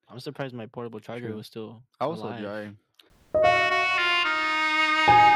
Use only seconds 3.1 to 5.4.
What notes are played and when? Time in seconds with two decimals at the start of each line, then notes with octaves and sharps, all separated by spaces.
3.34 D#5
3.44 F#4 F5
3.71 F#4
3.98 F4
4.25 D#4
5.08 G#5